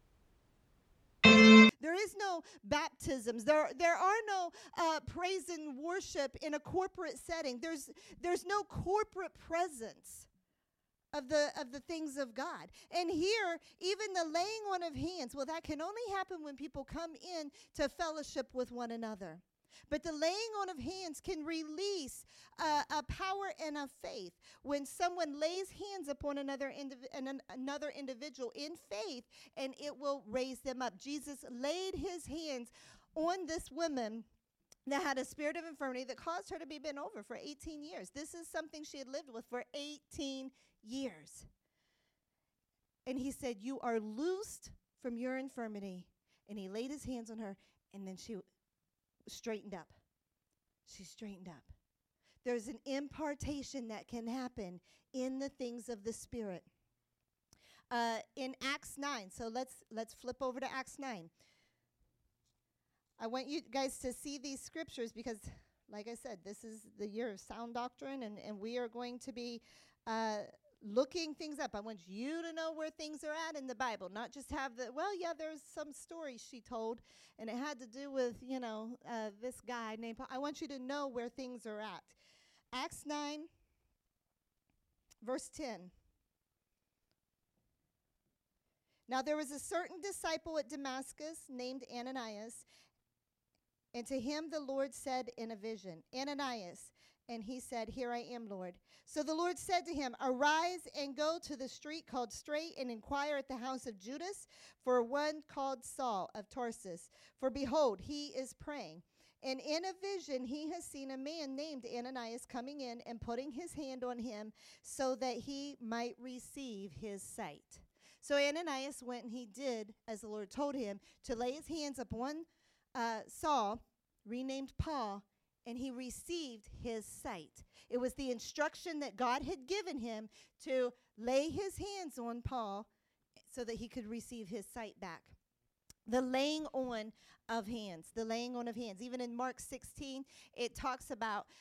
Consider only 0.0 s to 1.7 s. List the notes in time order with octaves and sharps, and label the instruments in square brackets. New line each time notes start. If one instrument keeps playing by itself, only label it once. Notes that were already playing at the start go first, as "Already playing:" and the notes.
[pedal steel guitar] A3 D5 [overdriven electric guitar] C5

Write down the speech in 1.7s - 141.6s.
There is no baptisms. There, there are no uh, praise and worship in a corporate setting. There's, there's no corporate presence of the of the things of God. And here, even the laying on of hands, well, that can only happen when people come in to fellowship with one another. But the laying on of hands can release a power and a faith. When someone lays hands upon another, indiv- an- another individual in faith, and it will raise them up. Jesus laid his hands on this woman that had a spirit of infirmity that caused her to be bent over for 18 years. This is something she had lived with for 18 years. And he said, You are loosed from your infirmity. And he laid his hands on her, and then she straightened up. She straightened up. There's an impartation that can happen in the things of the Spirit. Uh, in Acts 9, so let's let's flip over to Acts 9. I want you guys to see these scriptures because, like I said, this is the year of sound doctrine, and, and we are going to be uh, looking things up. I want you to know where things are at in the Bible, not just have the, well, yeah, there's some story she told, and it had to do with, you know, uh, this guy named Paul. I want you to know where things are at. Acts 9, verse 10. Now there was a certain disciple at Damascus named Ananias, and to him the Lord said in a vision, Ananias. And he said, Here I am, Lord. So the Lord said to him, Arise and go to the street called Straight and inquire at the house of Judas for one called Saul of Tarsus. For behold, he is praying. And in a vision, he has seen a man named Ananias coming in and putting his hand on him so that he might receive his sight. So Ananias went and he did as the Lord told him to lay his hands upon uh, Saul, renamed Paul, and he received his sight. It was the instruction that God had given him to lay his hands on Paul so that he could receive his sight back. The laying on of hands, the laying on of hands. Even in Mark 16, it talks about